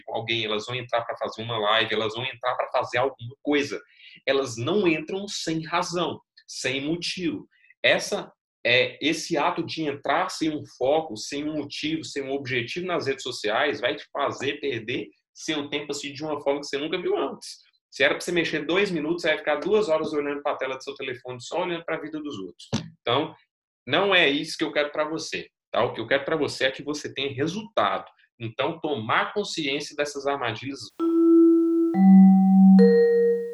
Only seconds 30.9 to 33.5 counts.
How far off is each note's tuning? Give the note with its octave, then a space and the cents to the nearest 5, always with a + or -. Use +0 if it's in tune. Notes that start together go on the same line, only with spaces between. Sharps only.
E4 +15
G3 -45
A#4 +10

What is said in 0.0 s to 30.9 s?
com alguém, elas vão entrar para fazer uma live, elas vão entrar para fazer alguma coisa. Elas não entram sem razão, sem motivo. Essa é esse ato de entrar sem um foco, sem um motivo, sem um objetivo nas redes sociais vai te fazer perder seu tempo assim de uma forma que você nunca viu antes. Se era para você mexer dois minutos, você vai ficar duas horas olhando para a tela do seu telefone, só olhando para a vida dos outros. Então, não é isso que eu quero para você. Tá? O que eu quero para você é que você tenha resultado. Então, tomar consciência dessas armadilhas